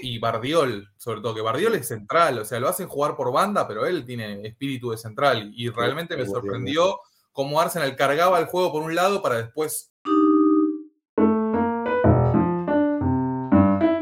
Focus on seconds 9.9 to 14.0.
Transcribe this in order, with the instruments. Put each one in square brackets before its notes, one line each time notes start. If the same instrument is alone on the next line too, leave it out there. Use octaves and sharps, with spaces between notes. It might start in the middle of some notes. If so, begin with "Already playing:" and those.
[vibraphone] D4 D#4 G4
[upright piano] A3
A#3
B4
E1
F3
D4
C3
G2
E4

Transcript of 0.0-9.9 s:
y Bardiol, sobre todo que Bardiol es central, o sea, lo hacen jugar por banda, pero él tiene espíritu de central. Y realmente me sorprendió cómo Arsenal cargaba el juego por un lado para después